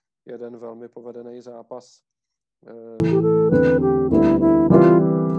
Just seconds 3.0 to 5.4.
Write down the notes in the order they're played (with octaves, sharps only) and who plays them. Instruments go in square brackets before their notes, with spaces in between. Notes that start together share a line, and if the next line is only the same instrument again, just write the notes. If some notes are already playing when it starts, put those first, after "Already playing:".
Already playing: [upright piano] A2 E3 A3
[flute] G4
A4
[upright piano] E2 D3 A3 C4 [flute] B4
[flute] G4
[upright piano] D2 D3 G3 B3 [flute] E4
[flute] E4
[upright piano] E3 G3 C4 E4 B4 [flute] F4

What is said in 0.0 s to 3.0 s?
jeden velmi povedený zápas e,